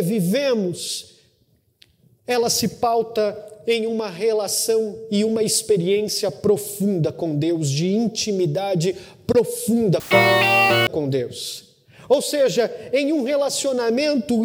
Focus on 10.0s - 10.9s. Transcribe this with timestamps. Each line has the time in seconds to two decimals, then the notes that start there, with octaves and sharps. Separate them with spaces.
10.11 A#2 G3 A#3 F#4
10.41 G4
10.70 A#2 F#4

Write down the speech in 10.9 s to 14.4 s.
com Deus. Ou seja, em um relacionamento